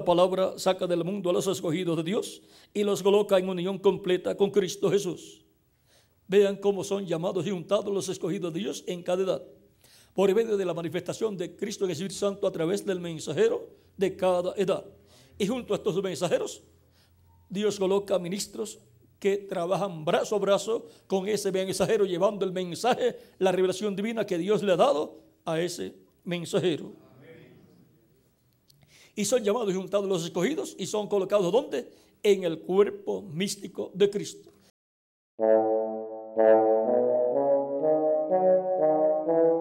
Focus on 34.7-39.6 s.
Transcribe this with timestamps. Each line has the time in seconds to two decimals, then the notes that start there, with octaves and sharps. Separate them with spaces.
35.40 A2
36.37 A2
36.85 B2
37.34 C#3
37.82 D#3
38.31 F#3
38.79 D#3
39.27 E3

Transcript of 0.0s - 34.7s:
palabra saca del mundo a los escogidos de Dios y los coloca en unión completa con Cristo Jesús. Vean cómo son llamados y untados los escogidos de Dios en cada edad. Por medio de la manifestación de Cristo en Santo a través del mensajero de cada edad. Y junto a estos mensajeros Dios coloca ministros que trabajan brazo a brazo con ese mensajero, llevando el mensaje, la revelación divina que Dios le ha dado a ese mensajero. Y son llamados y juntados los escogidos y son colocados ¿dónde? En el cuerpo místico de Cristo.